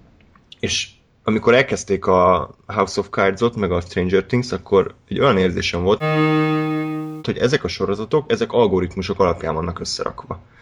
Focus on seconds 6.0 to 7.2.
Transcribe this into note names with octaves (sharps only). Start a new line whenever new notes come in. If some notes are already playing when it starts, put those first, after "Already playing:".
Already playing: D#3 D#4